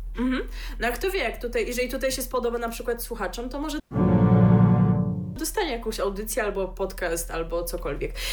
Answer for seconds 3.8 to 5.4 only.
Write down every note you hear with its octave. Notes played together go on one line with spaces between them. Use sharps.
A#1 G2 A#2 D3 F3 F#3